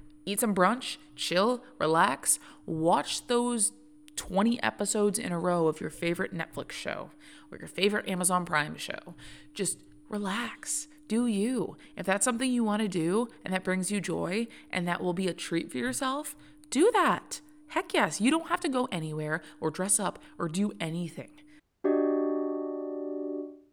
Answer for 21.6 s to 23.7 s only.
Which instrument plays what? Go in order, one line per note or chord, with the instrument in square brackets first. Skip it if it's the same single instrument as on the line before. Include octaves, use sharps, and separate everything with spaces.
[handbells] D4 F#4 G4 D5 D#5